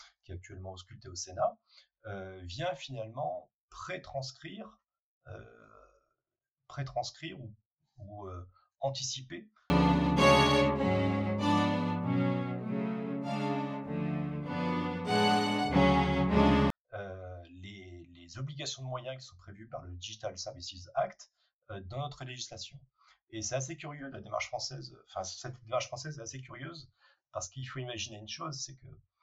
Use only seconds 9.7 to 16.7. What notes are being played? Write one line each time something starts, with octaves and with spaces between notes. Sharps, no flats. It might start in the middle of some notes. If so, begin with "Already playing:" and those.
Already playing: D2 C#3 F3 B3 D4
D2 C#3 G#3 D4 C#5
G#2 F#3 C#4
G#2 F3 B3 D4 D5
B2 F#3 C#4
C#3 F#3 A3
C#3 G#3 D4 F5
D2 D3 F3 A3
F#2 F3 B3 D4
A2 G#3 B3 D4 F#5
D2 C#3 F#3 C#4
D2 C#3 F3 G#3 D4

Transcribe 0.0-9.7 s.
qui est actuellement ausculté au Sénat, euh, vient finalement pré-transcrire, pré-transcrire ou anticiper